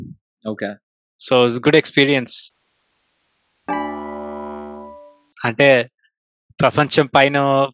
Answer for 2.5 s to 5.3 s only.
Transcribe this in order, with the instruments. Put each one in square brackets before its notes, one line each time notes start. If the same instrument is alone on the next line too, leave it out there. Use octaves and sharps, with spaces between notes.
[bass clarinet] D2 [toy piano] D4 G#5 [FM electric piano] D5 B5